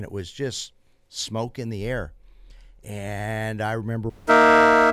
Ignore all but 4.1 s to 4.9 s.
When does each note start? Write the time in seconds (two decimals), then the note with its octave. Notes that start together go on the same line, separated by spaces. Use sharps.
4.28 A#3 D#4 A#4 E5